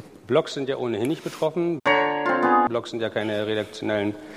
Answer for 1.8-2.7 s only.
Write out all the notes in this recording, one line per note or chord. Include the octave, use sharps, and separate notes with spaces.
D3 C#5 A#5
C4 F4
B3 G#4